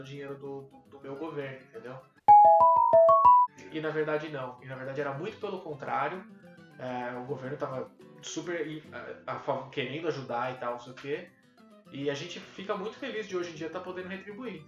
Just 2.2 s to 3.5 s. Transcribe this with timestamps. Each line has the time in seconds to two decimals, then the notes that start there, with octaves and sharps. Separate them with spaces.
2.28 G#5
2.45 E5
2.60 B5
2.76 A#5
2.93 E5
3.09 C#6
3.25 B5